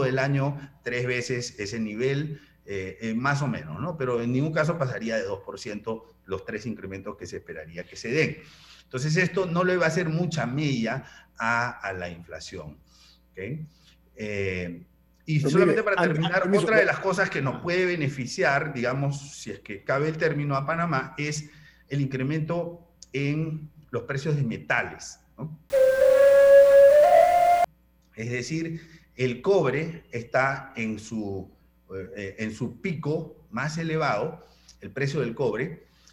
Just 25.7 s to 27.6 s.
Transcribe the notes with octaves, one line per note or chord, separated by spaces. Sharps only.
C#5
C5
D5
C#5
D5
F5
E5
F5